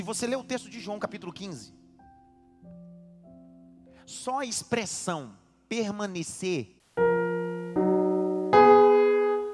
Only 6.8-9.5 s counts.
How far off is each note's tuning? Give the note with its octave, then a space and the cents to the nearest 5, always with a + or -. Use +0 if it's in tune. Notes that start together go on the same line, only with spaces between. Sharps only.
F3 +0 A#4 +15
F#3 +20 D#4 -25
B3 -10 G#4 +0 B4 +35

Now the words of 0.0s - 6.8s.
você ler o texto de João capítulo 15, só a expressão permanecer